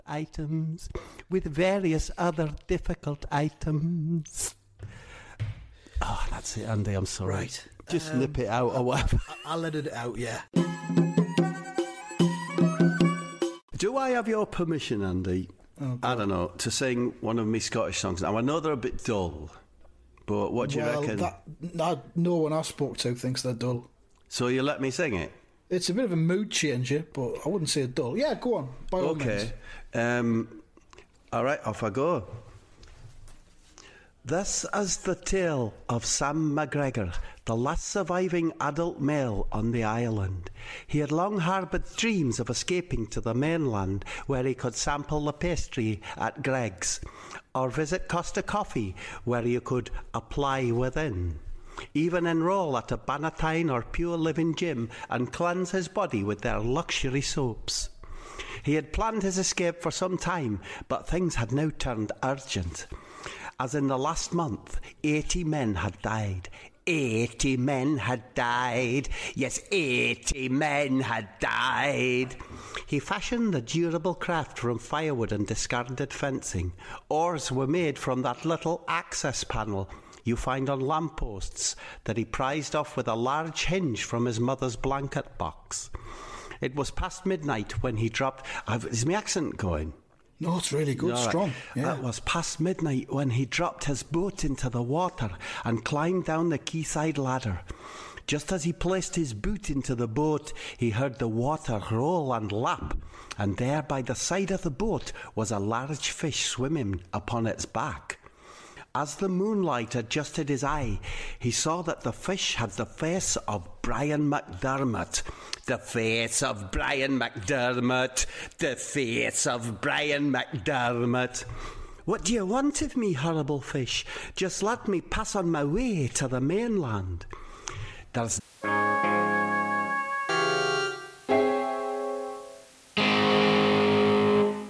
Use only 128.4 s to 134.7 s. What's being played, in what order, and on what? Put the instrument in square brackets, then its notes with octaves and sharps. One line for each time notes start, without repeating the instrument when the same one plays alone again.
[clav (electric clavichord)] G#2 D#4 [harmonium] C#4 [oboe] C#5
[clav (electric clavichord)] G#2 F3 G#3
[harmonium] C#3 F#4 [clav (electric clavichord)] E3 [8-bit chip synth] G4 F6
[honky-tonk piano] C4 G#4 C#5 E5 G5 C7
[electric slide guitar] G#3 C4